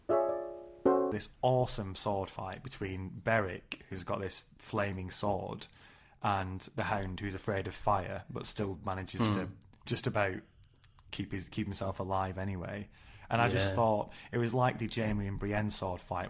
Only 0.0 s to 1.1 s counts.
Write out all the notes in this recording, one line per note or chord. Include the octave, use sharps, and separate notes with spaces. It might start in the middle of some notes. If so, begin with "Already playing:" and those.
F4 G#4 C#5 D5 E5
D5
C#4 F#4 A4 C5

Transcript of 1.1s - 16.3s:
this awesome sword fight between Beric, who's got this flaming sword, and the Hound, who's afraid of fire but still manages to hmm. just about keep his keep himself alive anyway. And I just thought it was like the Jaime and Brienne sword fight.